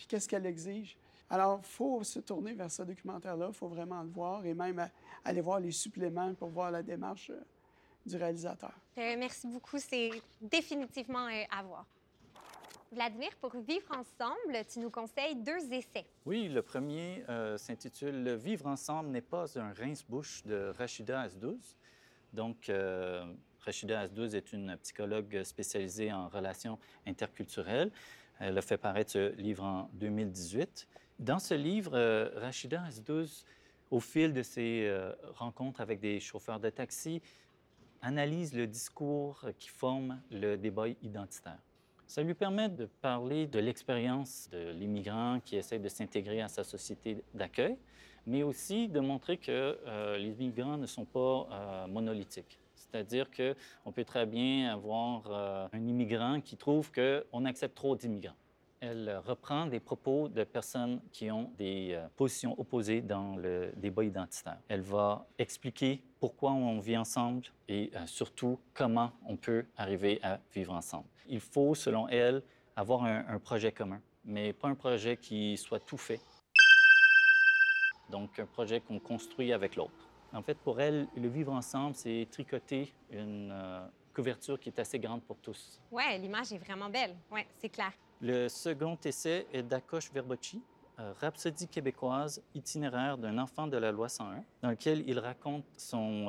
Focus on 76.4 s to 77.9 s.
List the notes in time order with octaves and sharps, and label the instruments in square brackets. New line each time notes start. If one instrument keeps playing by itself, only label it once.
[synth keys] G6 E7